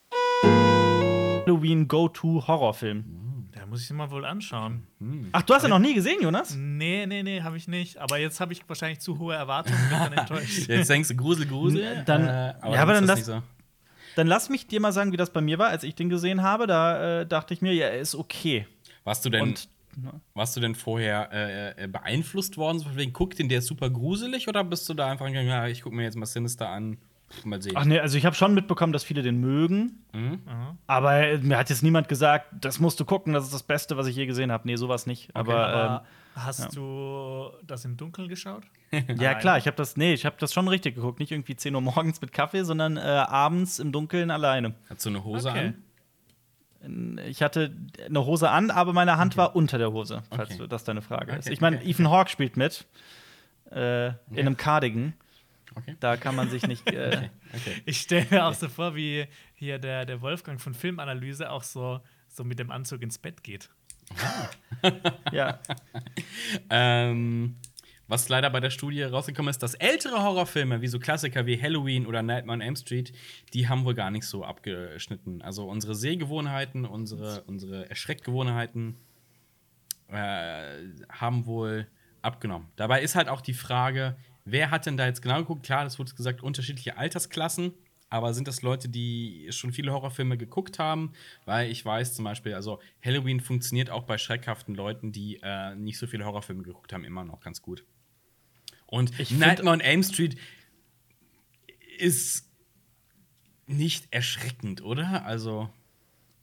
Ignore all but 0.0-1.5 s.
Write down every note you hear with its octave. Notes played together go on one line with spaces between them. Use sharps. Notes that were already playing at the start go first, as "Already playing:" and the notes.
B4
G#2 F3 A#3 F4 G#4
C#5